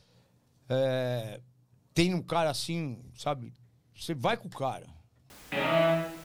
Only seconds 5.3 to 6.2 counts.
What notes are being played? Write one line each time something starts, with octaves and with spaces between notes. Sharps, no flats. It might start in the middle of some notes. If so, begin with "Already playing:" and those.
C#3
D#4
E3